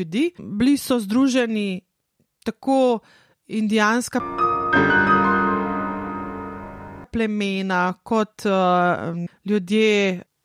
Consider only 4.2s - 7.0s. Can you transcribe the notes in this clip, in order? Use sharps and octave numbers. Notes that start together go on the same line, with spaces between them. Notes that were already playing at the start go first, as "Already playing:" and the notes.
Already playing: F#2 D6
D#6
F#2 D3 G3 G6
F#6
D#6
C6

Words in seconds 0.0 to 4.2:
ljudi, bili so združeni tako indijanska